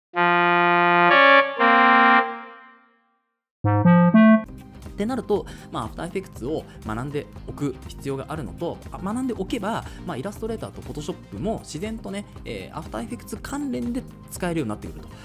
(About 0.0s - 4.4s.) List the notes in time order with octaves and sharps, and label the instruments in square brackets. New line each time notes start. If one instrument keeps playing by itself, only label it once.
[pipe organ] F3
C#4 C#5 D5
A#3 C4
[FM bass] G#2
F3
A3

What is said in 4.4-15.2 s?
ってなると、まあ、 After Effects を学んでおく必要があるのと、学んでおけば、まあ、イラストレーターと Photoshop も自然とね、えー、 After Effects 関連で使えるようになってくると